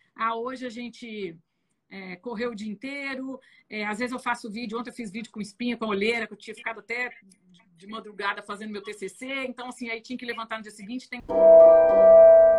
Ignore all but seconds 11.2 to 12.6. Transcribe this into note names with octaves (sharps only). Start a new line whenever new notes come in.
E3 G3 C4 E4 A#4
G4
E3 G3 C4 E4 G4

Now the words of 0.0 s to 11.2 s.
ah, hoje a gente é, correu o dia inteiro, é, às vezes eu faço vídeo, ontem eu fiz vídeo com espinha, com olheira, que eu tinha ficado até de madrugada fazendo meu TCC, então, assim, aí tinha que levantar no dia seguinte, tem